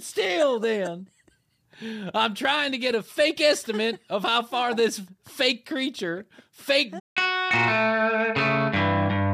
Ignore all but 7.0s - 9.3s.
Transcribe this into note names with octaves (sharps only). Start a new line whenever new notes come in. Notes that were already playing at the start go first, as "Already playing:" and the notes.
F#4
A#2 F#4
A3
C#3 A3
G2 E3
G2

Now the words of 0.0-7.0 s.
still then. I'm trying to get a fake estimate of how far this fake creature fake